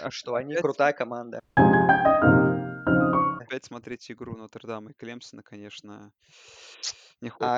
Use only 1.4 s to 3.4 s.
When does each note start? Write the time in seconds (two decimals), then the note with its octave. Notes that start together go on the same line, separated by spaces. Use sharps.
1.57 C3 F3 G#3 G#5 G#6
1.73 G#5 G#6
1.89 G5 G6
2.05 D#5 D#6
2.22 C3 F3 A#3 D#4 F5 F6
2.87 C#3 F3 C4 D#4 F6
3.00 D#6
3.13 C#6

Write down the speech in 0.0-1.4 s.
а- что они опять, крутая команда.